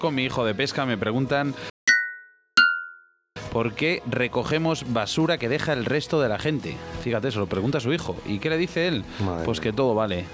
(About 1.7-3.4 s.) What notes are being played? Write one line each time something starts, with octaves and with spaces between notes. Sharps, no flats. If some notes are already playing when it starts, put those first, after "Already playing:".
F#6 A#6 B6
F6 F#6 F7